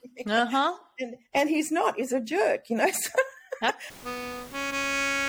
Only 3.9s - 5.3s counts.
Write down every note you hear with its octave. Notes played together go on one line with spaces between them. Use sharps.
B3
C#4
C#4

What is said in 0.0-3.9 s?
Uh-huh. And, and he's not, he's a jerk, you know. So,